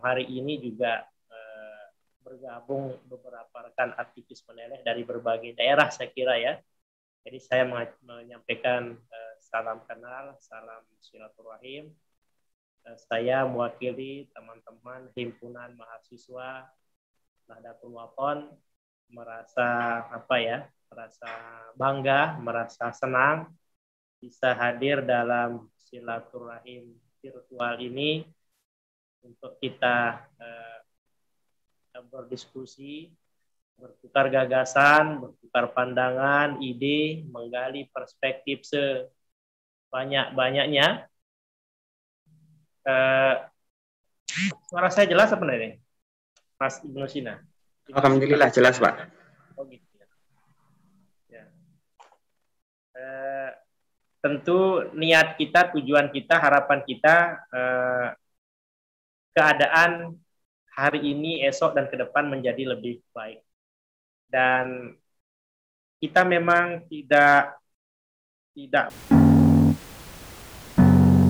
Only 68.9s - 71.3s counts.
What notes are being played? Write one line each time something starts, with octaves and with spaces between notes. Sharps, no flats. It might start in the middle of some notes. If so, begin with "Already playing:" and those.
F#2 D#3 A#3 C#4
F#2 C#3 F#3 B3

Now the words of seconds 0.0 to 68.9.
hari ini juga uh, bergabung beberapa rekan aktivis peneleh dari berbagai daerah saya kira ya. Jadi saya menyampaikan uh, salam kenal, salam silaturahim. Uh, saya mewakili teman-teman himpunan mahasiswa Nahdlatul Wathon merasa apa ya merasa bangga merasa senang bisa hadir dalam silaturahim virtual ini untuk kita uh, berdiskusi, bertukar gagasan, bertukar pandangan, ide, menggali perspektif sebanyak-banyaknya. Uh, suara saya jelas apa nih, Mas Ibnu Sina? Alhamdulillah jelas, Pak. Oh gitu ya. ya. Uh, tentu niat kita, tujuan kita, harapan kita uh, keadaan hari ini, esok dan ke depan menjadi lebih baik. Dan kita memang tidak tidak